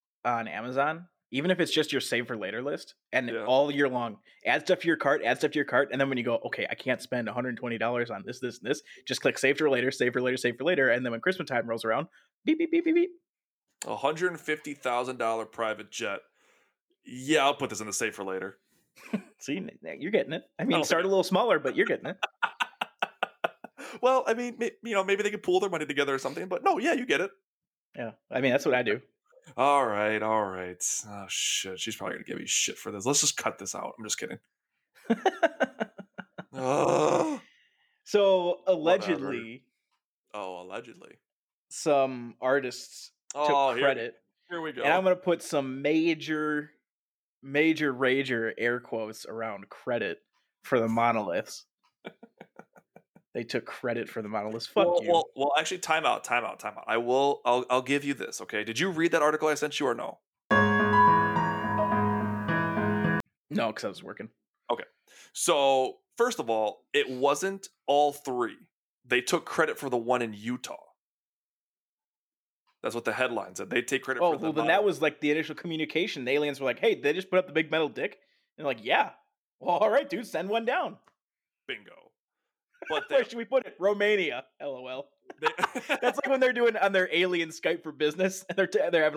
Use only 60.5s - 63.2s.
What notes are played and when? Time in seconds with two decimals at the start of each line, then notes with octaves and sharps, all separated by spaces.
60.51 G#2 C#5
60.79 G#2
60.93 B5
61.07 E3
61.36 E3 A#5
61.64 G#2
61.78 D#5
61.92 G#2
62.21 G#2
62.48 E3
62.77 G#2
63.04 E3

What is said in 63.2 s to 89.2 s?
no, because I was working. Okay. So, first of all, it wasn't all three. They took credit for the one in Utah. That's what the headline said. They take credit Oh, for the well, then that was like the initial communication. The aliens were like, hey, they just put up the big metal dick. And they're like, yeah. Well, all right, dude, send one down. bingo. But Where should we put it? Romania. LOL. That's like when they're doing on their alien Skype for business and they're t- they're having